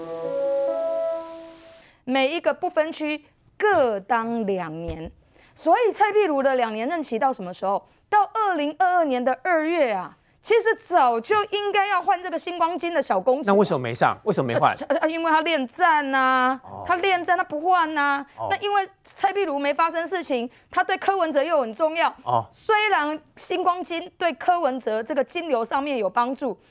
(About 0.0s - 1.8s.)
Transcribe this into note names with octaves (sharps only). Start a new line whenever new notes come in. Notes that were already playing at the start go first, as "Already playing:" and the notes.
Already playing: E3
C#4
E4